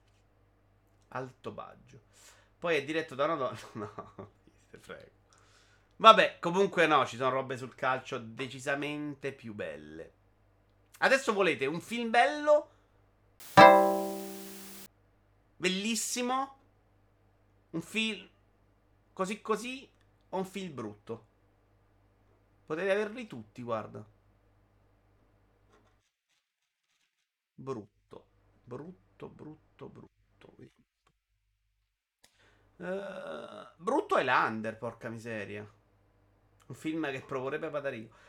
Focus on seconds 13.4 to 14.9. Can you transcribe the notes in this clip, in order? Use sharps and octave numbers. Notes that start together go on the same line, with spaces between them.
G3 E4 C5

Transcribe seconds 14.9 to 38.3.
bellissimo, un film così così o un film brutto. Potete averli tutti, guarda. Brutto, brutto, brutto, brutto. Uh, brutto Highlander, porca miseria. Un film che proporrebbe Patarico.